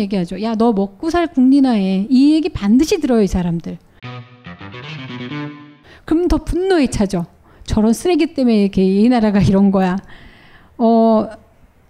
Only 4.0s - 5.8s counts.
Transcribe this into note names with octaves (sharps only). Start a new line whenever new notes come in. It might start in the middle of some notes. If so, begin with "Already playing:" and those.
B2
F2
G2
B2
D3
D#3
C3
B2
B2
D3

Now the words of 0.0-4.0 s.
얘기하죠. 야, 너 먹고 살 국리나 해. 이 얘기 반드시 들어요, 이 사람들.